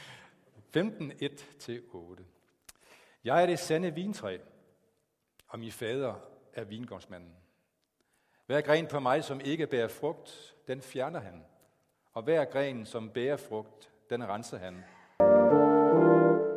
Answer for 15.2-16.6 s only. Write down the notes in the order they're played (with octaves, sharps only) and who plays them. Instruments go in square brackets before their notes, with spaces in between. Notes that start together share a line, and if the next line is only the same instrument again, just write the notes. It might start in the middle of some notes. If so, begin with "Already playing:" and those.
Already playing: [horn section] G2 F3 A#3 [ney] D5
[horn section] D3 A3 D4 A4 [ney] A#4
[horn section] E3 G3 D4 F4
[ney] A4